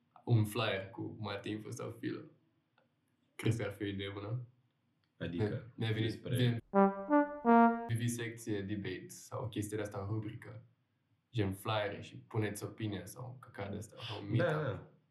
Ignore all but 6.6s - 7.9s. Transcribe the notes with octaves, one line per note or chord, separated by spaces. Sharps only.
G3
D4
A#3